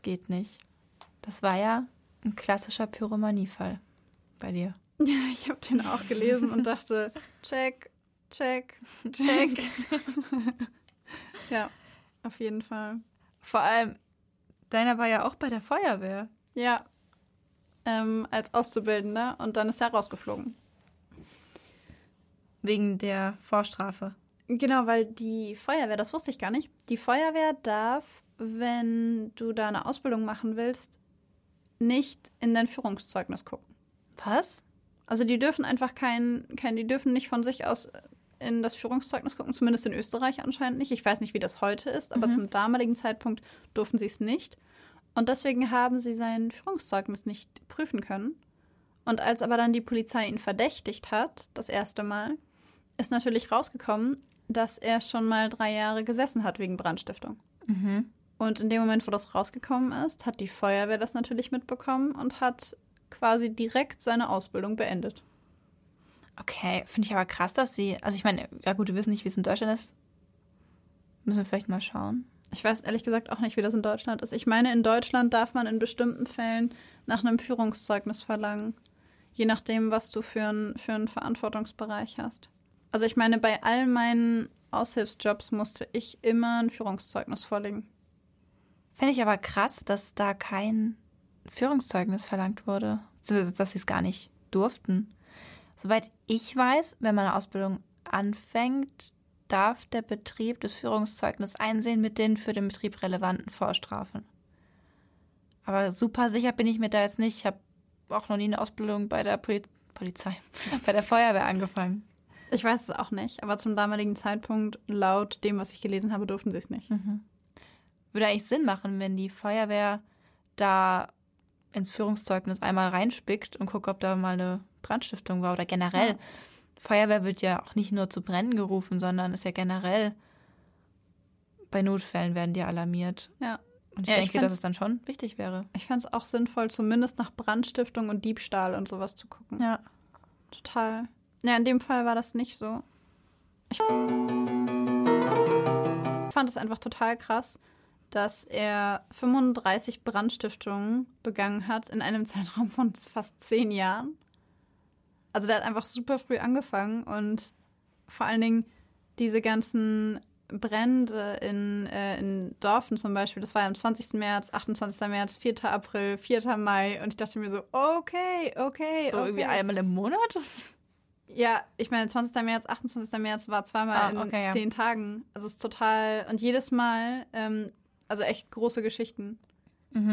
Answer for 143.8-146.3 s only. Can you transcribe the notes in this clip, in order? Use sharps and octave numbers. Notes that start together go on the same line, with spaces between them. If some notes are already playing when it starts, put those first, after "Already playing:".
Already playing: A4
B2
B2
B2
B2
B2
B2
E3 A#4
B4
C3 A4
A#4
E3 A#4
C3
E3
C3